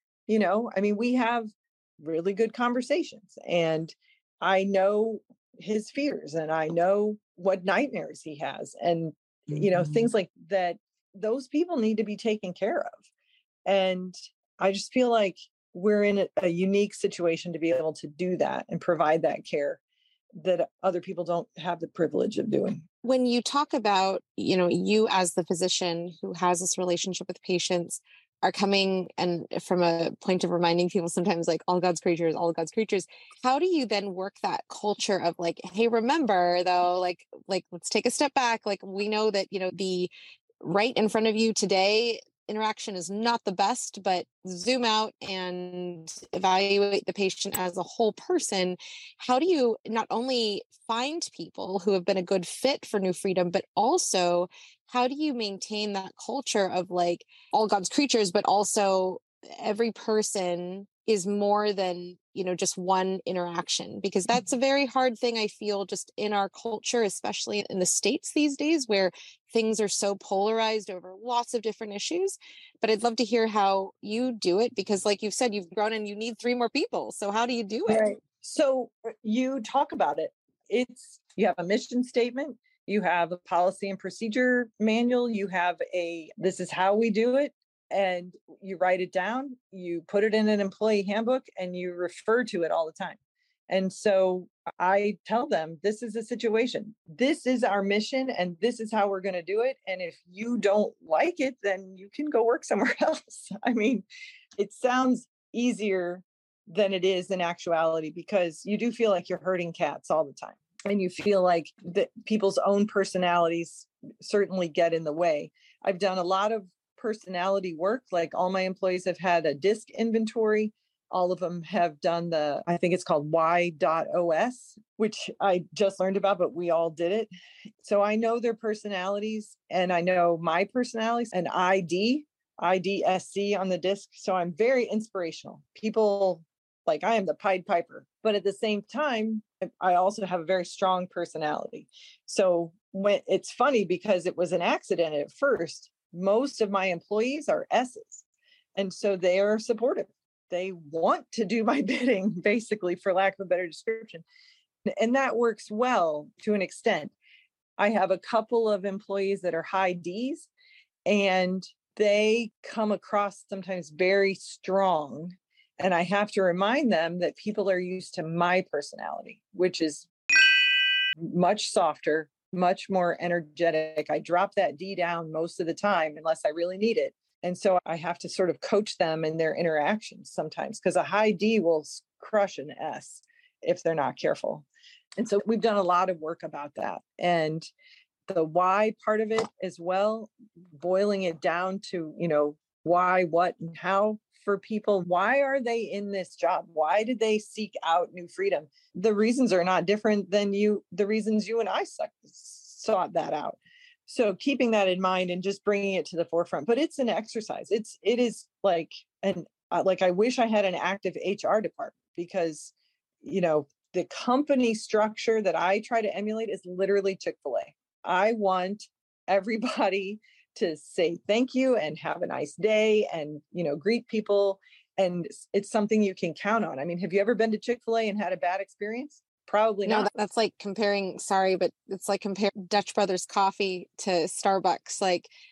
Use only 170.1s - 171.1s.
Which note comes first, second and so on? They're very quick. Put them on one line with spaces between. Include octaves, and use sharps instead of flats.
D#7 B6 G6 E7 F#7